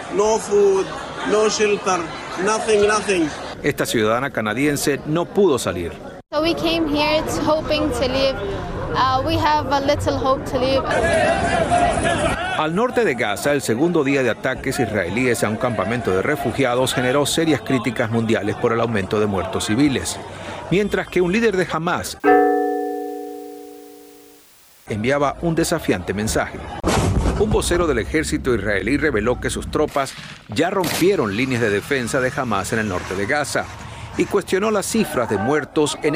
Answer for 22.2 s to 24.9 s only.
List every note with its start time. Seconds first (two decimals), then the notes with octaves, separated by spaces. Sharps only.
22.24 D4 G#4 A#4 B4 F#5 A6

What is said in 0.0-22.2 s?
no food, no shelter, nothing, nothing. Esta ciudadana canadiense no pudo salir. So we came here hoping to live. Uh, we have a little hope to live. Al norte de Gaza, el segundo día de ataques israelíes a un campamento de refugiados generó serias críticas mundiales por el aumento de muertos civiles, mientras que un líder de Hamas